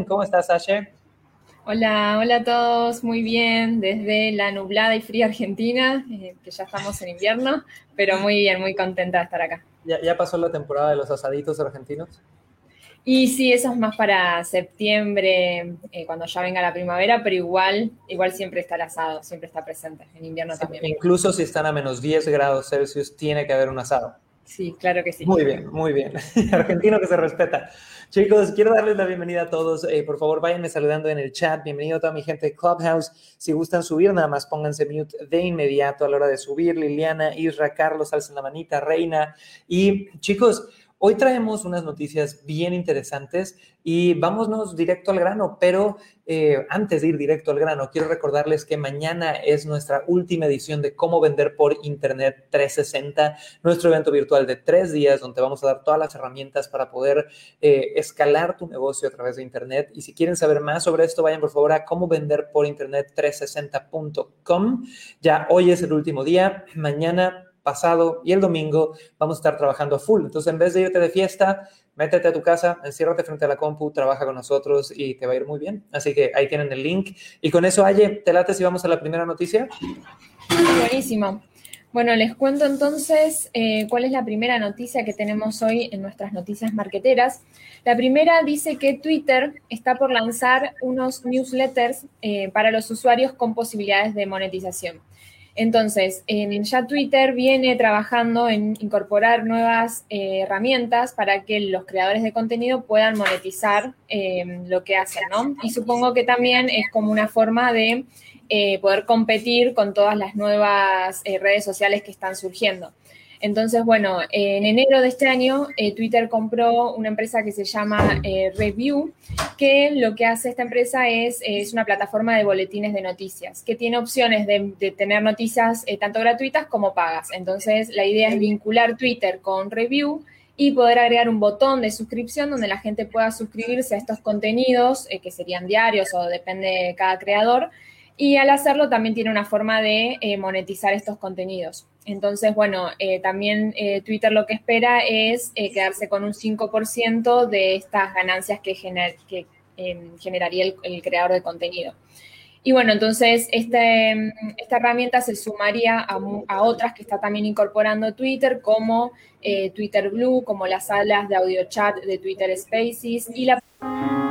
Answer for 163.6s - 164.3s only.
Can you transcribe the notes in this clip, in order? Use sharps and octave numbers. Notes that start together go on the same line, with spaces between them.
C4 G#4
C#3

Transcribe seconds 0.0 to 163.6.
¿Cómo estás, Ashe? Hola, hola a todos, muy bien, desde la nublada y fría Argentina, eh, que ya estamos en invierno, pero muy bien, muy contenta de estar acá. ¿Ya, ¿Ya pasó la temporada de los asaditos argentinos? Y sí, eso es más para septiembre, eh, cuando ya venga la primavera, pero igual, igual siempre está el asado, siempre está presente, en invierno también. Incluso si están a menos 10 grados Celsius, tiene que haber un asado. Sí, claro que sí. Muy bien, muy bien. Argentino que se respeta. Chicos, quiero darles la bienvenida a todos. Eh, por favor, váyanme saludando en el chat. Bienvenido a toda mi gente de Clubhouse. Si gustan subir, nada más pónganse mute de inmediato a la hora de subir. Liliana, Isra, Carlos, alcen la manita, Reina. Y chicos, Hoy traemos unas noticias bien interesantes y vámonos directo al grano, pero eh, antes de ir directo al grano, quiero recordarles que mañana es nuestra última edición de Cómo Vender por Internet 360, nuestro evento virtual de tres días donde vamos a dar todas las herramientas para poder eh, escalar tu negocio a través de Internet. Y si quieren saber más sobre esto, vayan por favor a cómo vender por Internet 360.com. Ya hoy es el último día, mañana pasado y el domingo vamos a estar trabajando a full. Entonces, en vez de irte de fiesta, métete a tu casa, enciérrate frente a la compu, trabaja con nosotros y te va a ir muy bien. Así que ahí tienen el link. Y con eso, Aye, ¿te late si vamos a la primera noticia? Buenísimo. Bueno, les cuento entonces eh, cuál es la primera noticia que tenemos hoy en nuestras noticias marqueteras. La primera dice que Twitter está por lanzar unos newsletters eh, para los usuarios con posibilidades de monetización. Entonces, en, ya Twitter viene trabajando en incorporar nuevas eh, herramientas para que los creadores de contenido puedan monetizar eh, lo que hacen, ¿no? Y supongo que también es como una forma de eh, poder competir con todas las nuevas redes sociales que están surgiendo. Entonces, bueno, en enero de este año, eh, Twitter compró una empresa que se llama eh, Review, que lo que hace esta empresa es, es una plataforma de boletines de noticias, que tiene opciones de, tener noticias eh, tanto gratuitas como pagas. Entonces, la idea es vincular Twitter con Review y poder agregar un botón de suscripción donde la gente pueda suscribirse a estos contenidos, que serían diarios o depende de cada creador, y al hacerlo también tiene una forma de monetizar estos contenidos. Entonces, bueno, eh, también eh, Twitter lo que espera es eh, quedarse con un 5% de estas ganancias que, que em, generaría el, creador de contenido. Y bueno, entonces este, esta herramienta se sumaría a, otras que está también incorporando Twitter, como eh, Twitter Blue, como las salas de audio chat de Twitter Spaces y la